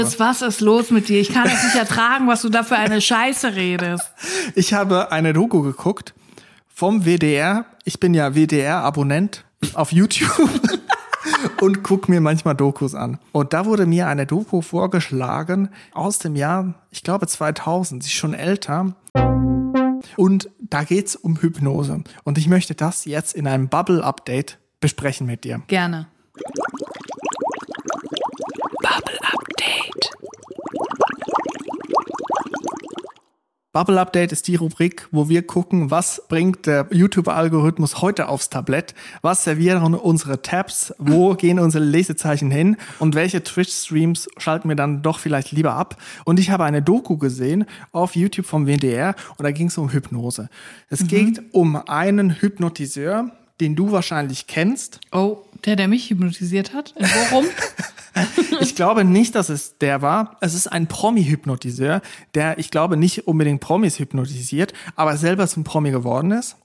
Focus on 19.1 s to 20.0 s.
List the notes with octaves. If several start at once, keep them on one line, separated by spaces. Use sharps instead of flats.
B1 B2 C4
C4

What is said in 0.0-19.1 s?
Chris, was ist los mit dir? Ich kann das nicht ertragen, was du da für eine Scheiße redest. Ich habe eine Doku geguckt vom WDR. Ich bin ja WDR-Abonnent auf YouTube und guck mir manchmal Dokus an. Und da wurde mir eine Doku vorgeschlagen aus dem Jahr, ich glaube 2000, sie ist schon älter.